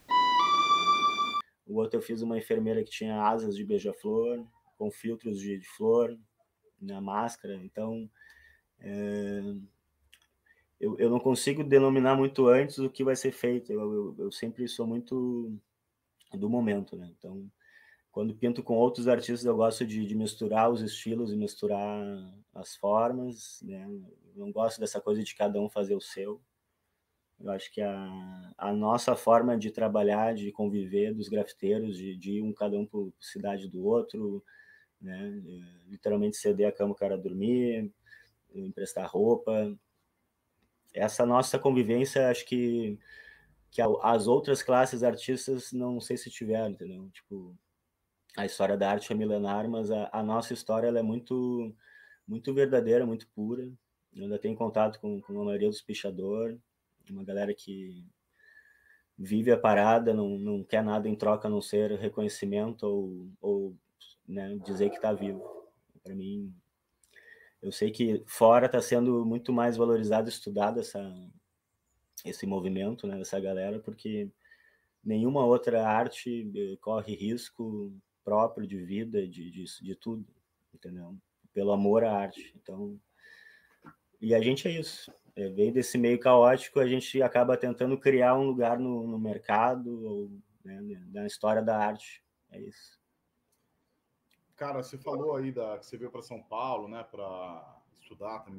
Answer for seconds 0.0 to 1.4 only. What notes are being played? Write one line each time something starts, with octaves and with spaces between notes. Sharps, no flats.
B5
D6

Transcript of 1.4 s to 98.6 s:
o outro eu fiz uma enfermeira que tinha asas de beija-flor, com filtros de, de, flor na máscara. Então, é, eu, eu não consigo denominar muito antes o que vai ser feito. Eu, eu, eu sempre sou muito do momento, né? Então, quando pinto com outros artistas, eu gosto de, de misturar os estilos e misturar as formas, né? Eu não gosto dessa coisa de cada um fazer o seu. Eu acho que a, a nossa forma de trabalhar, de conviver dos grafiteiros, de, de ir um cada um para cidade do outro, né? literalmente ceder a cama o cara dormir, emprestar roupa. Essa nossa convivência, acho que que as outras classes artistas não sei se tiveram, entendeu? Tipo, a história da arte é milenar, mas a, a nossa história ela é muito muito verdadeira, muito pura. Eu ainda tenho contato com, com a maioria dos pichadores, uma galera que vive a parada, não, não quer nada em troca a não ser reconhecimento ou, ou né, dizer que está vivo. Para mim, eu sei que fora está sendo muito mais valorizado, estudado essa, esse movimento, né, dessa galera, porque nenhuma outra arte eh, corre risco próprio de vida, de, de, de tudo, entendeu? Pelo amor à arte. Então, e a gente é isso. É, vem desse meio caótico, a gente acaba tentando criar um lugar no, no mercado ou né, na história da arte. É isso. Cara, você falou aí da que você veio para São Paulo, né, para estudar também